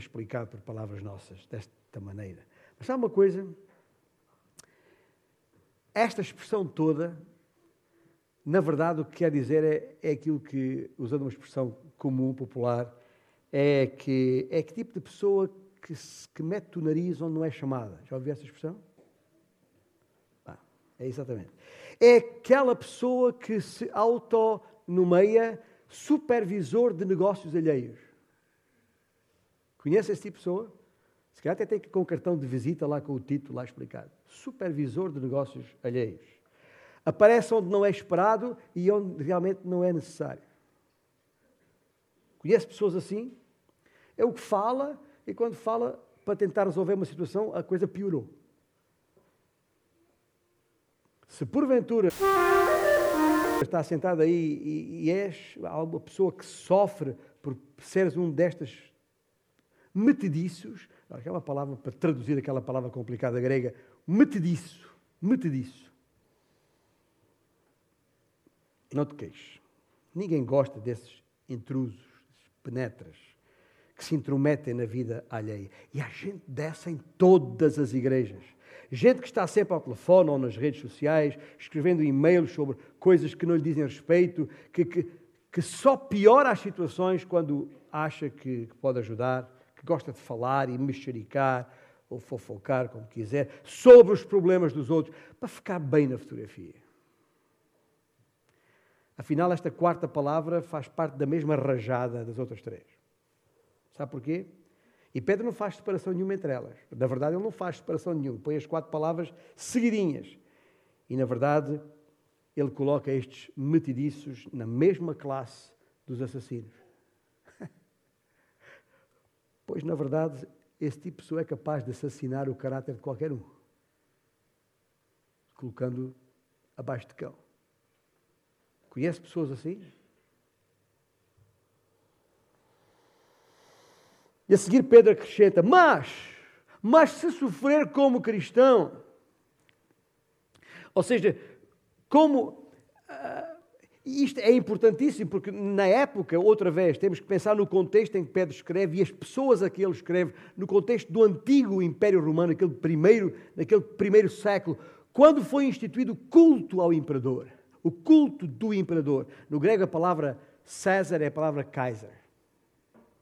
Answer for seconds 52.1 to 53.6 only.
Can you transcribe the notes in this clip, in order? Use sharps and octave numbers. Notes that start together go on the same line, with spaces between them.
G4
F4
G4
D#5
D5
F4
D#4
F4
A#4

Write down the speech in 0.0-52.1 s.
explicado por palavras nossas, desta maneira. Mas sabe uma coisa? Esta expressão toda, na verdade, o que quer dizer é, é aquilo que, usando uma expressão comum, popular, é que é que tipo de pessoa que, que mete o nariz onde não é chamada. Já ouviu essa expressão? É exatamente. É aquela pessoa que se autonomeia supervisor de negócios alheios. Conhece esse tipo de pessoa? Se calhar até tem que ir com o cartão de visita lá com o título lá explicado. Supervisor de negócios alheios. Aparece onde não é esperado e onde realmente não é necessário. Conhece pessoas assim? É o que fala e quando fala para tentar resolver uma situação, a coisa piorou. Se porventura